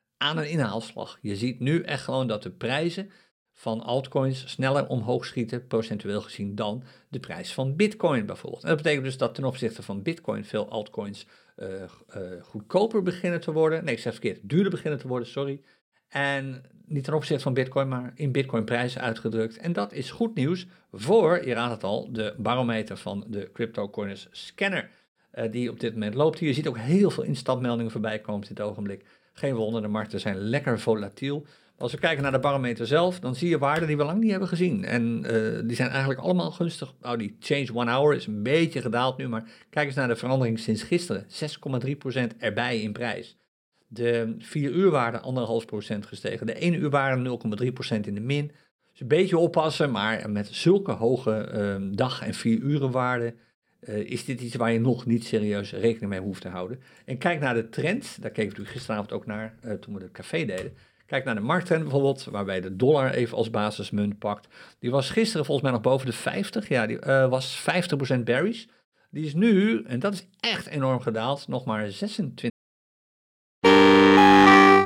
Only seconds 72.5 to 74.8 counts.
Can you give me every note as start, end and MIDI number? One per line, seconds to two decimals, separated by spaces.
73.65 74.79 43
73.65 74.12 70
74.17 74.44 80
74.47 74.80 67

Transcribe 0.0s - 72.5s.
aan een inhaalslag. Je ziet nu echt gewoon dat de prijzen van altcoins sneller omhoog schieten, procentueel gezien, dan de prijs van Bitcoin bijvoorbeeld. En dat betekent dus dat ten opzichte van Bitcoin veel altcoins uh, uh, goedkoper beginnen te worden. Nee, ik zeg verkeerd, duurder beginnen te worden, sorry. En niet ten opzichte van Bitcoin, maar in Bitcoin-prijzen uitgedrukt. En dat is goed nieuws voor, je raadt het al, de barometer van de CryptoCoiners scanner. Uh, die op dit moment loopt. Je ziet ook heel veel instapmeldingen voorbij komen op dit ogenblik. Geen wonder, de markten zijn lekker volatiel. Als we kijken naar de barometer zelf, dan zie je waarden die we lang niet hebben gezien. En uh, die zijn eigenlijk allemaal gunstig. Nou, die change one hour is een beetje gedaald nu, maar kijk eens naar de verandering sinds gisteren. 6,3% erbij in prijs. De 4 uur waarde 1,5% gestegen. De 1 uur waarde 0,3% in de min. Dus een beetje oppassen, maar met zulke hoge uh, dag- en 4 uren waarden uh, is dit iets waar je nog niet serieus rekening mee hoeft te houden. En kijk naar de trend, daar keken we natuurlijk gisteravond ook naar uh, toen we de café deden. Kijk naar de markttrend bijvoorbeeld, waarbij de dollar even als basismunt pakt. Die was gisteren volgens mij nog boven de 50. Ja, die uh, was 50% bearish. Die is nu, en dat is echt enorm gedaald, nog maar